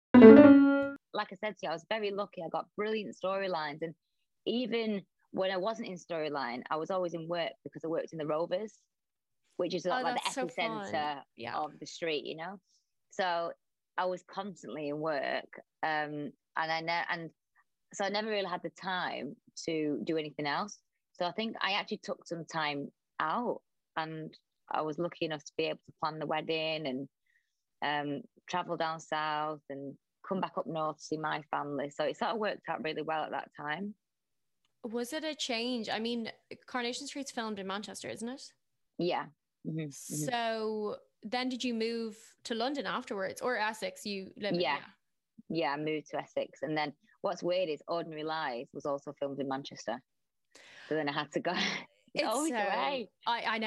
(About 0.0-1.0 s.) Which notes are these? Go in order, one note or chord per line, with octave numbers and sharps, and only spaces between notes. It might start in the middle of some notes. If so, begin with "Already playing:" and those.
B3
A3
C#4
D4
C#4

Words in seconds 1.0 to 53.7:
like I said to you, I was very lucky. I got brilliant storylines. And even when I wasn't in storyline, I was always in work because I worked in the Rovers, which is oh, like the epicenter so yeah. of the street, you know? So I was constantly in work. Um, and I ne- and so I never really had the time to do anything else. So I think I actually took some time out and I was lucky enough to be able to plan the wedding and um, travel down south and come back up north to see my family. So it sort of worked out really well at that time. Was it a change? I mean, Coronation Street's filmed in Manchester, isn't it? Yeah. Mm-hmm. mm-hmm. So then did you move to London afterwards or Essex? You live yeah. In, yeah, I moved to Essex. And then what's weird is Ordinary Lies was also filmed in Manchester. So then I had to go it's always so, I, I know.